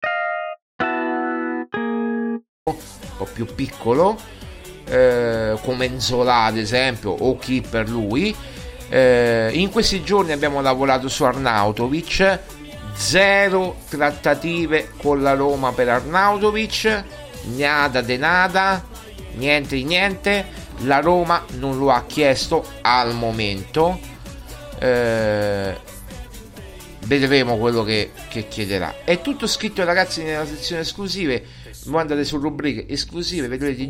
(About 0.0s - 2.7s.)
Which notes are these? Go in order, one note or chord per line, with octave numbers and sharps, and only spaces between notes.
D#5 F5
B3 E4 F#4 A5
A#3 G#4